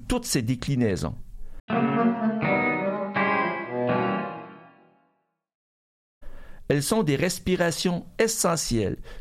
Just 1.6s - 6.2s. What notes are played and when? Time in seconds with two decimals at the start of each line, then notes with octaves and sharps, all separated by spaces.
1.70 C#3 F#3 A3 A#3
1.94 A#3
2.18 A3
2.42 D#3 F#3 G3 B3 D#4
2.79 G3
2.88 G#3
2.98 G3
3.15 G3 G#3 C#4 E4 G4 C5
3.40 F3
3.64 B2
3.89 E3 G3 A#3 C#4 F4